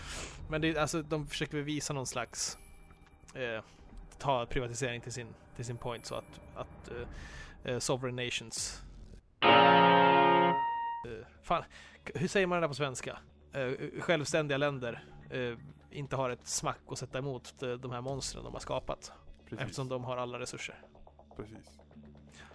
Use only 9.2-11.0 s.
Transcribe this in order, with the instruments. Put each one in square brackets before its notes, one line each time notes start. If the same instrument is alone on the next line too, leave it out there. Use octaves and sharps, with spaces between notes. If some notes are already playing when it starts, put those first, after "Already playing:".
[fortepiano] A#1 A#2 [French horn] C#3 [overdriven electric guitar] F3 [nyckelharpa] A#5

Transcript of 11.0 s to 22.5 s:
fan, k- hur säger man det där på svenska? Eh, självständiga länder eh, inte har ett smack att sätta emot de, här monstren de har skapat Precis. eftersom de har alla resurser. Precis.